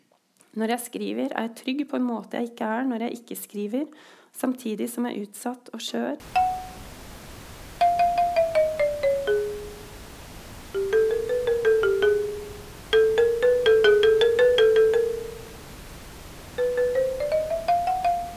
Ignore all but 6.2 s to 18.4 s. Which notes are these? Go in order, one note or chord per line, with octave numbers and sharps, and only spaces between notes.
F#5
F5
F5
F5
E5
D#5
D5
C#5
G#4
G4
A4
A#4
B4
A#4
A4
G4
G#4
A4
A#4
B4
A4
G#4
A4
A#4
B4
A4
A4
A#4
B4
B4
C5
D5
D#5
E5
F5
F#5
F5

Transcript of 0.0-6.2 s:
Når jeg skriver, er jeg trygg på en måte jeg ikke er når jeg ikke skriver, samtidig som jeg er utsatt og skjør.